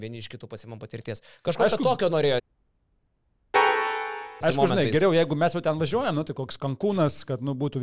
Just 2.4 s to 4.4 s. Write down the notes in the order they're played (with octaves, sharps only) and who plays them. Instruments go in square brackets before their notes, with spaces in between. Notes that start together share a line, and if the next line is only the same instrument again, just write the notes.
[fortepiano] G#4 A4 B4 G5 A#5 C#6